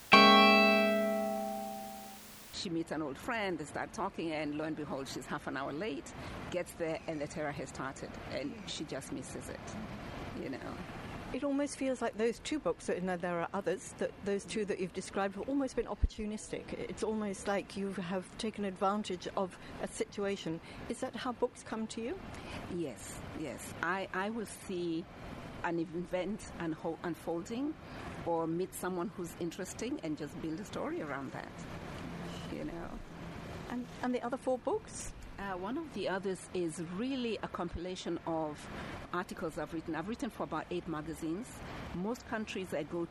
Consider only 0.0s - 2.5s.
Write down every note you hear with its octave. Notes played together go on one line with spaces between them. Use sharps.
G#3 A#3 C#4 E5 G5 C#6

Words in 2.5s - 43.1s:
she meets an old friend they start talking and lo and behold she's half an hour late gets there and the terror has started and she just misses it you know it almost feels like those two books, and there are others, that those two that you've described have almost been opportunistic. It's almost like you have taken advantage of a situation. Is that how books come to you? Yes, yes. I, I will see an event unfolding or meet someone who's interesting and just build a story around that, you know. And, and the other four books? Uh, one of the others is really a compilation of articles I've written. I've written for about eight magazines. Most countries I go